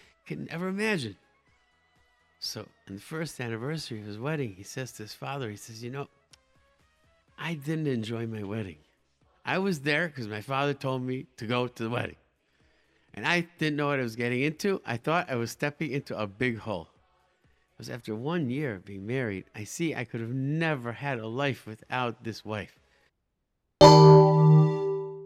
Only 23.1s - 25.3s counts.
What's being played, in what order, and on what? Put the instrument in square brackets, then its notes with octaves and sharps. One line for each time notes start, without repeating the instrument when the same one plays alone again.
[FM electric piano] D#3 G4 [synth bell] D5 A5 B5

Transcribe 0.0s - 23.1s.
can ever imagine. So, on the first anniversary of his wedding, he says to his father, he says, "You know, I didn't enjoy my wedding. I was there because my father told me to go to the wedding." and I didn't know what I was getting into. I thought I was stepping into a big hole. Because after one year of being married, I see I could have never had a life without this wife.